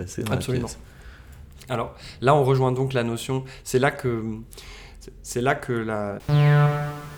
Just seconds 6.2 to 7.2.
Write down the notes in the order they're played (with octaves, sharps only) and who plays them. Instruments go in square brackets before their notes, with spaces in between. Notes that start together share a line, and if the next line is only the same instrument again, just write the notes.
[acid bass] D3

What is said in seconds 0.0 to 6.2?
passer dans Absolument. la pièce. Alors là, on rejoint donc la notion. C'est là que c'est là que